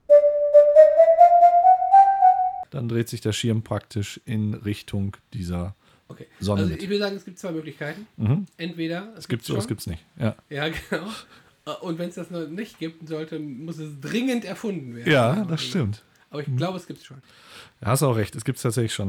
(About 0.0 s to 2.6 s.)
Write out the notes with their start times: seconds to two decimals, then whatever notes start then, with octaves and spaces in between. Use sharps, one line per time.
0.10 D5
0.53 D5
0.76 D#5
0.97 E5
1.19 F5
1.41 F5
1.63 F#5
1.92 G5
2.21 F#5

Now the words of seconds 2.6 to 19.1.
Dann dreht sich der Schirm praktisch in Richtung dieser. Okay. Sonne also ich will sagen, es gibt zwei Möglichkeiten. Mhm. Entweder Es gibt sowas, schon. gibt's nicht. Ja, Ja, genau. Und wenn es das noch nicht gibt, sollte, muss es dringend erfunden werden. ja das stimmt. Aber ich glaube, es gibt es schon. Da hast auch recht, es gibt es tatsächlich schon.